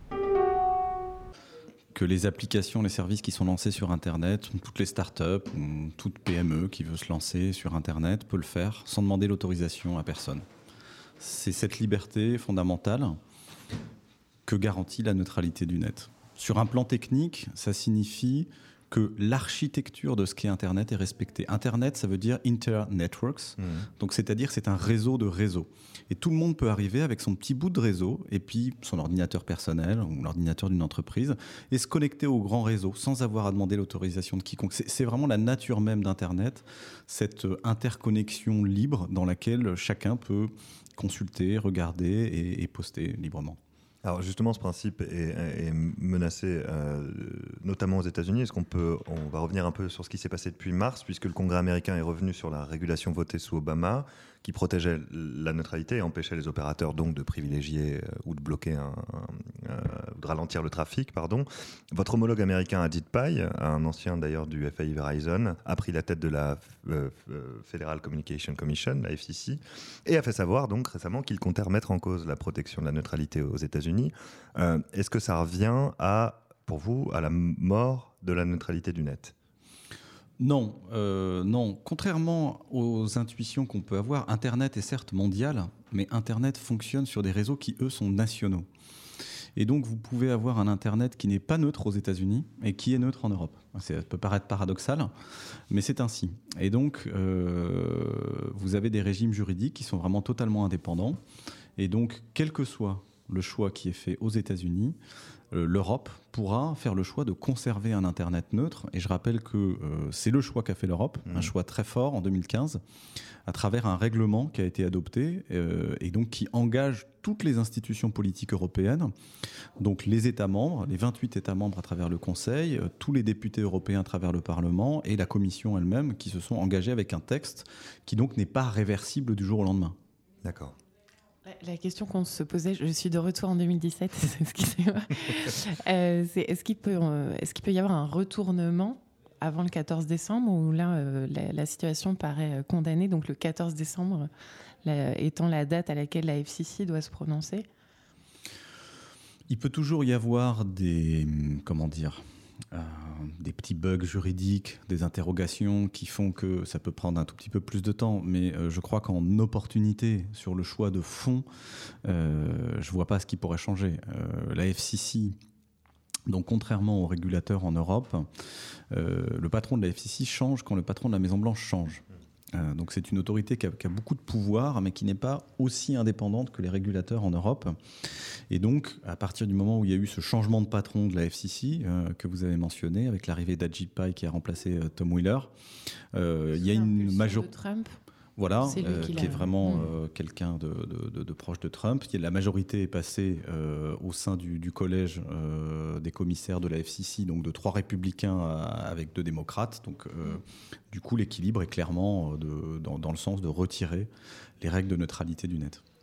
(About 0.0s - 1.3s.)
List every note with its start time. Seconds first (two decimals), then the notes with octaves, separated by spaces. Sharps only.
0.11 G4
0.23 G4
0.35 F#4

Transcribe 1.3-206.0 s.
que les applications, les services qui sont lancés sur Internet, toutes les startups ou toute PME qui veut se lancer sur Internet peut le faire sans demander l'autorisation à personne. C'est cette liberté fondamentale que garantit la neutralité du net. Sur un plan technique, ça signifie que l'architecture de ce qu'est Internet est respectée. Internet, ça veut dire Internetworks, mmh. donc c'est-à-dire c'est un réseau de réseaux. Et tout le monde peut arriver avec son petit bout de réseau et puis son ordinateur personnel ou l'ordinateur d'une entreprise et se connecter au grand réseau sans avoir à demander l'autorisation de quiconque. C'est vraiment la nature même d'Internet, cette interconnexion libre dans laquelle chacun peut consulter, regarder et poster librement. Alors justement, ce principe est, menacé, euh, notamment aux États-Unis. Est-ce qu'on peut, on va revenir un peu sur ce qui s'est passé depuis mars, puisque le Congrès américain est revenu sur la régulation votée sous Obama, qui protégeait la neutralité et empêchait les opérateurs donc de privilégier euh, ou de bloquer, euh, de ralentir le trafic, pardon. Votre homologue américain Ajit Pai, un ancien d'ailleurs du FAI Verizon, a pris la tête de la Federal Communication Commission, la FCC, et a fait savoir donc récemment qu'il comptait remettre en cause la protection de la neutralité aux États-Unis. Euh, est-ce que ça revient à pour vous, à la mort de la neutralité du net? Non, euh, non. Contrairement aux intuitions qu'on peut avoir, Internet est certes mondial, mais Internet fonctionne sur des réseaux qui, eux, sont nationaux. Et donc, vous pouvez avoir un Internet qui n'est pas neutre aux États-Unis et qui est neutre en Europe. Ça peut paraître paradoxal, mais c'est ainsi. Et donc, euh, vous avez des régimes juridiques qui sont vraiment totalement indépendants. Et donc, quel que soit le choix qui est fait aux États-Unis, l'Europe pourra faire le choix de conserver un Internet neutre. Et je rappelle que euh, c'est le choix qu'a fait l'Europe, un mmh. choix très fort en 2015, à travers un règlement qui a été adopté euh, et donc qui engage toutes les institutions politiques européennes, donc les États membres, les 28 États membres à travers le Conseil, tous les députés européens à travers le Parlement et la Commission elle-même qui se sont engagés avec un texte qui donc n'est pas réversible du jour au lendemain. D'accord. La question qu'on se posait, je suis de retour en 2017, euh, c'est est-ce qu'il peut, euh, est-ce qu'il peut y avoir un retournement avant le 14 décembre où là euh, la, situation paraît condamnée, donc le 14 décembre étant la date à laquelle la FCC doit se prononcer? Il peut toujours y avoir des comment dire euh, des petits bugs juridiques, des interrogations qui font que ça peut prendre un tout petit peu plus de temps. Mais euh, je crois qu'en opportunité sur le choix de fond, euh, je vois pas ce qui pourrait changer. la FCC. Donc, contrairement aux régulateurs en Europe, le patron de la FCC change quand le patron de la Maison Blanche change. Euh, donc c'est une autorité qui a, beaucoup de pouvoir, mais qui n'est pas aussi indépendante que les régulateurs en Europe. Et donc, à partir du moment où il y a eu ce changement de patron de la FCC euh, que vous avez mentionné, avec l'arrivée d'Ajit Pai qui a remplacé euh, Tom Wheeler, il y a une majorité. Voilà, euh, qui, est vraiment mm. euh, quelqu'un de, proche de Trump. La majorité est passée euh, au sein du, collège des commissaires de la FCC, donc de trois républicains avec deux démocrates. Donc, mm. du coup, l'équilibre est clairement dans, le sens de retirer les règles de neutralité du net.